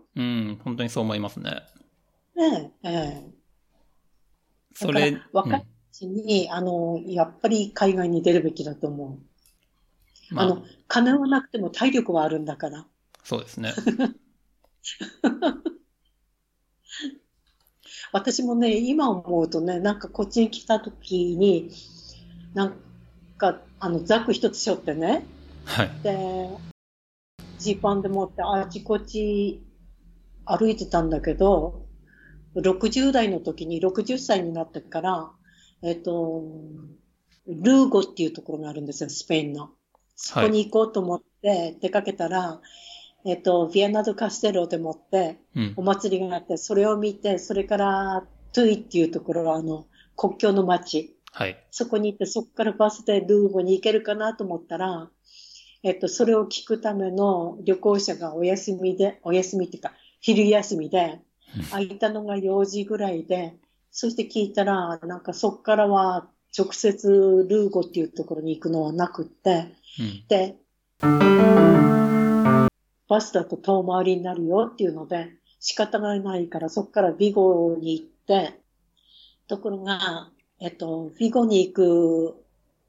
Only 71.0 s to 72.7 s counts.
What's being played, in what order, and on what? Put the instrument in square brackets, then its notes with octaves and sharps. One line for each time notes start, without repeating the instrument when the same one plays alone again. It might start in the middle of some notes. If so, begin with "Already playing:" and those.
[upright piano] D3
G3
[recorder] G3 [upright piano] A3
[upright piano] E3
[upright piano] D3 [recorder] A3
[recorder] A3
[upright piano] C3